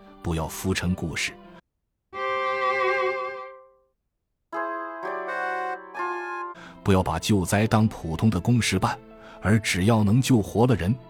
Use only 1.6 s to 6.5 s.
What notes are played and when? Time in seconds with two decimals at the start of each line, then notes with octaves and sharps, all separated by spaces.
2.16 G4 C5
4.52 E4 G#4 C5
5.03 F#3 G4 D5
5.28 F#4 C5 F#5
5.94 F4 G#5 A5 D6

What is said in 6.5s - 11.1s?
不要把救灾当普通的公事办，而只要能救活了人。